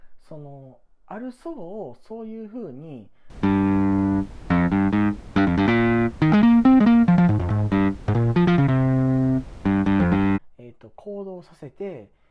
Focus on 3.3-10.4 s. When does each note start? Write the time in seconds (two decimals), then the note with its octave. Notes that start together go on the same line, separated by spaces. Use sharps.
3.43 G2
4.50 F2
4.72 G2
4.93 G#2
5.36 G2
5.47 F2
5.58 G2
5.68 A#2
6.22 D#3
6.33 G#3
6.43 A#3
6.65 C4
6.80 G#3
6.86 A#3
7.08 F3
7.18 F3
7.29 G#2
7.40 F2
7.50 G#2
7.72 G2
8.08 G#2
8.15 A#2
8.36 F3
8.47 F3
8.58 C#3
8.68 C3
9.65 G2
9.86 G2
10.00 F2
10.12 G2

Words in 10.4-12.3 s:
え、ー、と、行動させて、